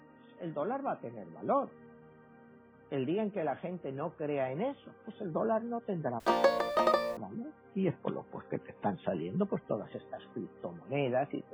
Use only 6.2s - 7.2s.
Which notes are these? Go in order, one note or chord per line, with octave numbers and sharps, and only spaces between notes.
F3 A#3 D4 G4
C#5
D5
F3 A#3 D#5
D#5
D5